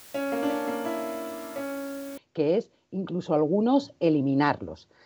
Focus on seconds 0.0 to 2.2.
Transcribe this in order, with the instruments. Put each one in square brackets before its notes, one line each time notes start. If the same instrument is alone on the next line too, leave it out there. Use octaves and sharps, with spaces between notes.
[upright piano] C#4
A#3
D4
C#4
A#3
E4
C#4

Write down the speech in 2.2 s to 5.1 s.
que es incluso algunos eliminarlos.